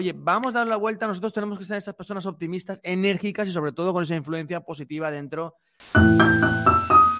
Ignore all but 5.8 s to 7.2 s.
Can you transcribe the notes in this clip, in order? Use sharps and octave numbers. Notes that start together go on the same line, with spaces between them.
A2 E3 F#6
G6
F#6
E6
D#6